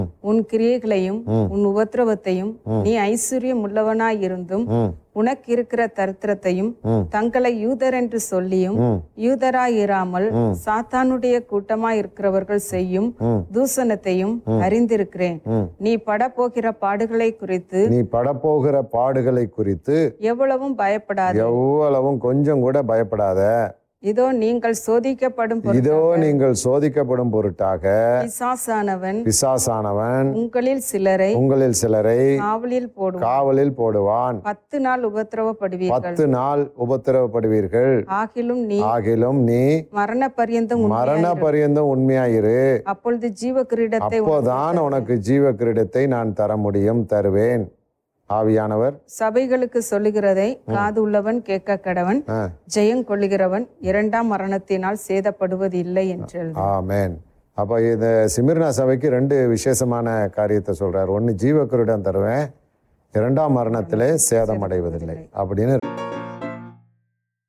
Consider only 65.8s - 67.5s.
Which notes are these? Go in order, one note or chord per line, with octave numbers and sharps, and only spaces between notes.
A#2 F3 A#4 C#5
A#4 C#5
A#2 F3 A#4 C#5
A#2 F3 C5 E5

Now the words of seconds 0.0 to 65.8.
உன் கிரியைகளையும் உன் உபத்திரவத்தையும் நீ ஐஸ்வர்யம் உள்ளவனாயிருந்தும் உனக்கு இருக்கிற தரித்திரத்தையும் தங்களை யூதர் என்று சொல்லியும். யூதராயிராமல் சாத்தானுடைய கூட்டமாய் இருக்கிறவர்கள் செய்யும் தூசணத்தையும் அறிந்திருக்கிறேன். நீ படப்போகிற பாடுகளை குறித்து நீ படப்போகிற பாடுகளை குறித்து எவ்வளவும் பயப்படாது. எவ்வளவும் கொஞ்சம் கூட பயப்படாத. இதோ நீங்கள் சோதிக்கப்படும் இதோ நீங்கள் சோதிக்கப்படும் பொருட்டாக பிசாசானவன் பிசாசானவன் உங்களில் சிலரை உங்களில் சிலரை காவலில் போடுவான். காவலில் போடுவான். பத்து நாள் உபத்திரவப்படுவீர்கள். பத்து நாள் உபத்திரவப்படுவீர்கள். ஆகிலும் நீ ஆகிலும் நீ மரண பரியந்தம் மரண பரியந்தம் உண்மையாயிரு. அப்பொழுது ஜீவ கிரீடத்தை அப்போதான் உனக்கு ஜீவ கிரீடத்தை நான் தர முடியும் தருவேன். ஆவியானவர். சபைகளுக்கு சொல்லுகிறதை காது உள்ளவன் கேட்க கடவன் ஜெயம் கொள்ளுகிறவன் இரண்டாம் மரணத்தினால் சேதப்படுவது இல்லை என்று. ஆமென். அப்ப இந்த சிமிர்னா சபைக்கு ரெண்டு விசேஷமான காரியத்தை சொல்றார். ஒன்னு ஜீவக்கருடன் தருவேன் இரண்டாம் மரணத்திலே சேதம் அடைவதில்லை அப்படின்னு